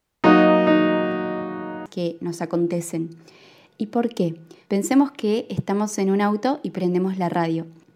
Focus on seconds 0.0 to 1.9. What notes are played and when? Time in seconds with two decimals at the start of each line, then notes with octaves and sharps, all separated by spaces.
0.24 F#3 A#3 D#4 F#4 D#5
0.67 D#4